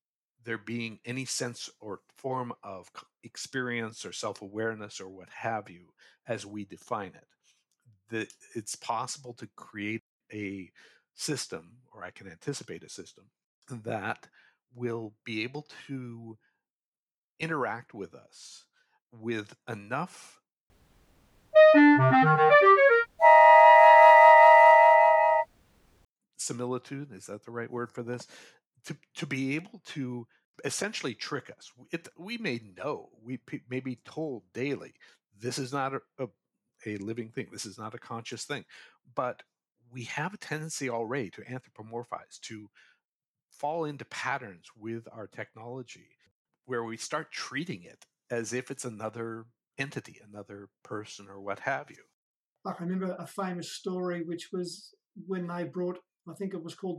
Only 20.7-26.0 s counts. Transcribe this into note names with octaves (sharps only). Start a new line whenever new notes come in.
D#5
D4
C3
C4
D#3
D#3
D5
G4
C#5
A#4
D#5 E5 G#5 A#5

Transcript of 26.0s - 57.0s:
similitude is that the right word for this? To, to be able to essentially trick us. It, we may know we p- may be told daily this is not a, a, a living thing this is not a conscious thing. But we have a tendency already to anthropomorphize to fall into patterns with our technology where we start treating it as if it's another entity, another person, or what have you. I remember a famous story, which was when they brought, I think it was called